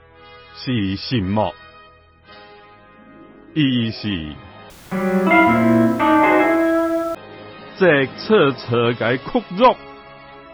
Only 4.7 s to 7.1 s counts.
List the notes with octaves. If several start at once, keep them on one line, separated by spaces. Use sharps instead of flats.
F#3 G3
E4 F5
A#2 C4 E4
D4 D#4
D#4 F#4 G#4 C5
E4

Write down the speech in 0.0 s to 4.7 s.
是什么？一是